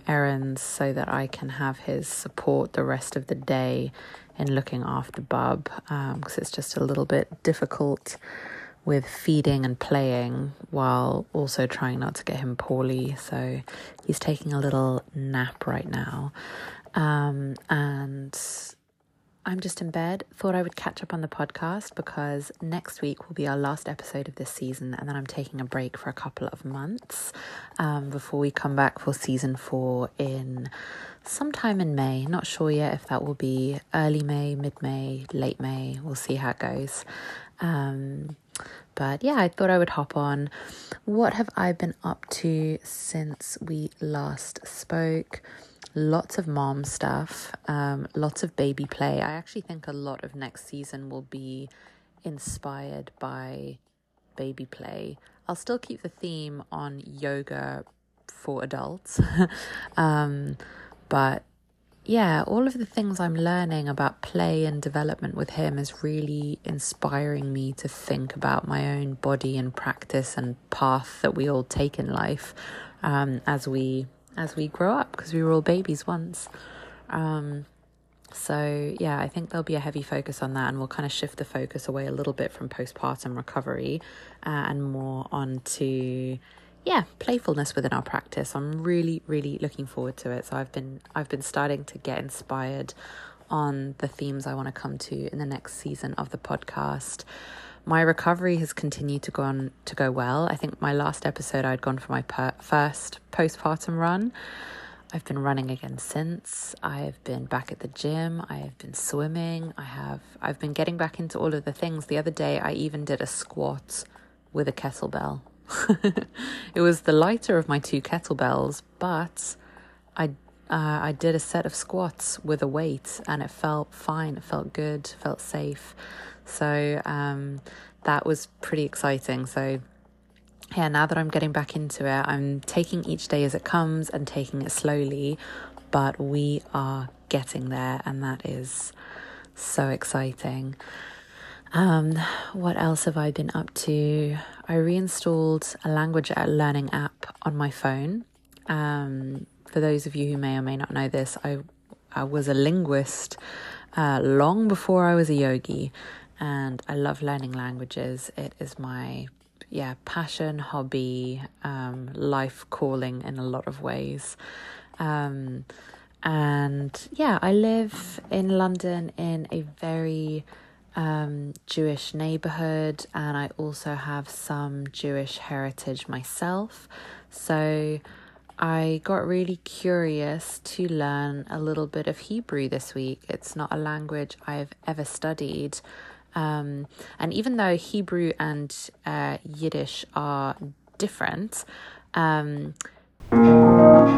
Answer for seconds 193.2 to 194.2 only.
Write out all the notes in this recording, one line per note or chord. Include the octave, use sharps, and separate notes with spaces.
A#2
D#3
F3
D#4
C#4